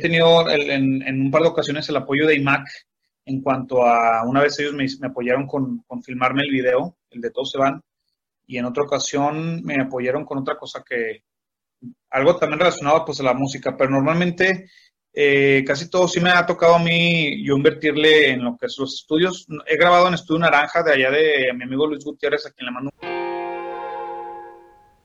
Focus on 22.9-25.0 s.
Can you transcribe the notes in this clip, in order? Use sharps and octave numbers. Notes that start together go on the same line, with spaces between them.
F3 A#3 F4 G4 A#4 C5 G#5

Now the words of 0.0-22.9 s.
tenido en, en, un par de ocasiones el apoyo de IMAC en cuanto a, una vez ellos me, apoyaron con, con, filmarme el video, el de Todos se van, y en otra ocasión me apoyaron con otra cosa que, algo también relacionado pues a la música, pero normalmente eh, casi todo sí me ha tocado a mí yo invertirle en lo que es los estudios. He grabado en Estudio Naranja de allá de mi amigo Luis Gutiérrez, a quien le mando